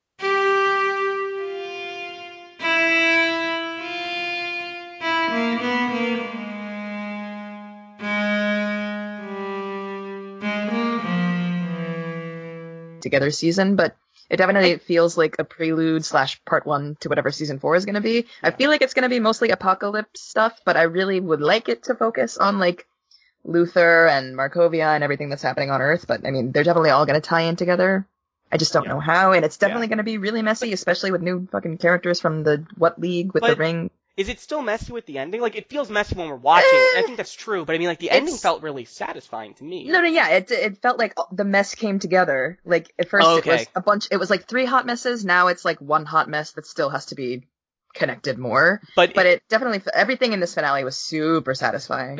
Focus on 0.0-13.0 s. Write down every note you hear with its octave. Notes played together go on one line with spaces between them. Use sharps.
G4
F4
E4
F4
E4
A#3
B3
A#3
G#3
G#3
G3
G#3
A#3
F3
E3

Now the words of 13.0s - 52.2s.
together season, but it definitely feels like a prelude slash part one to whatever season four is going to be. I feel like it's going to be mostly Apokolips stuff, but I really would like it to focus on like Luthor and Markovia and everything that's happening on Earth, but I mean, they're definitely all going to tie in together. I just don't Yeah. know how, and it's definitely Yeah. going to be really messy, especially with new fucking characters from the What League with the ring. Is it still messy with the ending? Like it feels messy when we're watching. I think that's true, but I mean like the ending felt really satisfying to me. No, no, yeah, it it felt like oh, the mess came together. Like at first Oh, it was a bunch. It was like three hot messes. Now it's like one hot mess that still has to be connected more. but But it definitely everything in this finale was super satisfying.